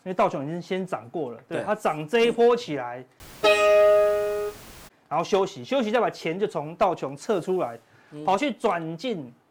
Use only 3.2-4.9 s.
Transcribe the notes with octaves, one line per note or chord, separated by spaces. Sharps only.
G#3 G#4 D#5